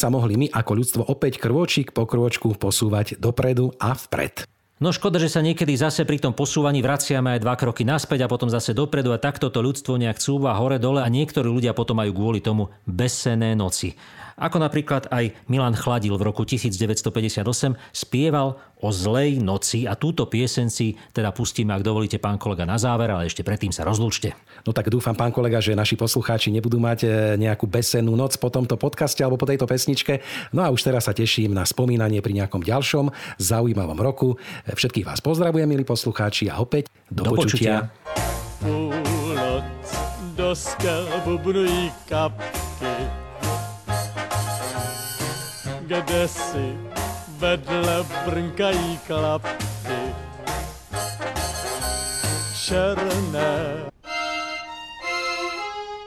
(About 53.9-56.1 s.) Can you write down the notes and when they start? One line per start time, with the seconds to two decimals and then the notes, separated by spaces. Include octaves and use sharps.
54.06 D#4 F5 E6 G6 C7
54.67 A#5
55.03 F4 C5 E6 C7
55.59 G#4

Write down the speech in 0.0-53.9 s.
sa mohli my ako ľudstvo opäť krôčik po krôčku posúvať dopredu a vpred. No škoda, že sa niekedy zase pri tom posúvaní vraciame aj dva kroky naspäť a potom zase dopredu a takto to ľudstvo nejak cúva hore dole a niektorí ľudia potom majú kvôli tomu bezsené noci. Ako napríklad aj Milan Chladil v roku 1958 spieval o zlej noci a túto piesen si teda pustíme, ak dovolíte, pán kolega, na záver, ale ešte predtým sa rozlúčte. No tak dúfam, pán kolega, že naši poslucháči nebudú mať e, nejakú besennú noc po tomto podcaste alebo po tejto pesničke. No a už teraz sa teším na spomínanie pri nejakom ďalšom zaujímavom roku. E, Všetkých vás pozdravujem, milí poslucháči, a opäť do, Do počutia. Půlnoc do skel bubnují kapky, kde si vedle brnkají klapky. Černé,